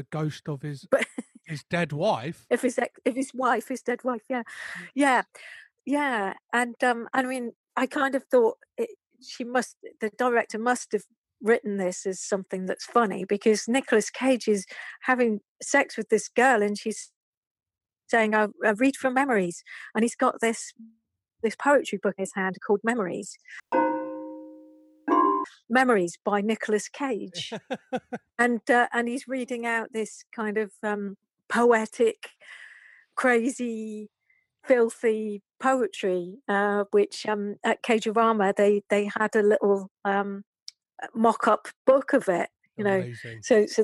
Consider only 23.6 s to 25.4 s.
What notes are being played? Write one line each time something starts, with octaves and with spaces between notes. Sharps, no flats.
D#4 F#4 C5 A5 A#5
D4 D#4 F4 G4 C6